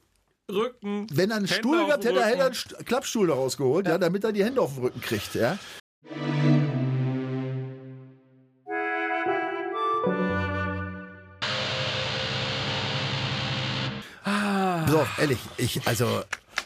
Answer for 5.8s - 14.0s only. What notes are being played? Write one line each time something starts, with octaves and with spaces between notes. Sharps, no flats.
D3 B3 D#4 E4 D5 E5
C3
E4 G#4 F#5
E4 F4 G4
A4 D6
F#3 D4 B4
F#2
C2 G#2